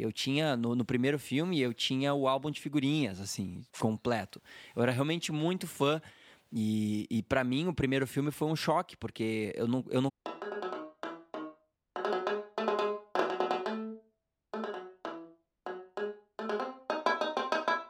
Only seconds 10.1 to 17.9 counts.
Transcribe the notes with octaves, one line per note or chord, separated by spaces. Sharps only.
E3
G#3
G#3
F#3
D#3
E3
D#3
F#3
G#3
F#3
G#3
A3
G#3
G#3
F#3
E3
F#3
F#3
F#3
A3
A3
G#3
F#3
E3
F#3
G#3
A3
G#3
C4
D#4
E4
D#4
C4
D#4
E4